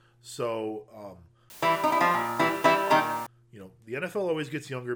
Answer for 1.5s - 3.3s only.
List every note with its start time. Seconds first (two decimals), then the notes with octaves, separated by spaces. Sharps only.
1.62 E3 G3 E4
1.83 D#4
1.88 G3 E4
2.00 F3 F4
2.14 A#2
2.39 E3 G3 E4
2.64 E3 G3 E4
2.90 A#2 D#3 D#4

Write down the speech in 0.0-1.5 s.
So um,